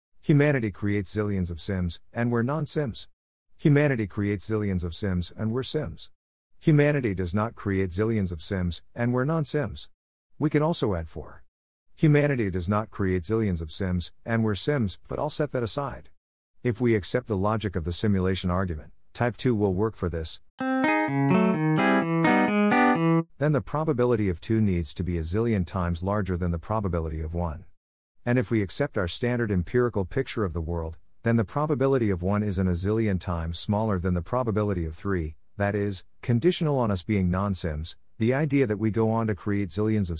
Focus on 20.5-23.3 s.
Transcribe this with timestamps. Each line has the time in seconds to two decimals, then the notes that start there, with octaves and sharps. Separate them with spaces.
20.60 C4
20.84 D#4 G#4
21.08 C#3
21.30 F#3 A3
21.54 D#3
21.78 G3 C4 E4 G#4
22.02 E3
22.24 G3 B3 D#4
22.48 G#3
22.71 B3 D4 G4
22.95 E3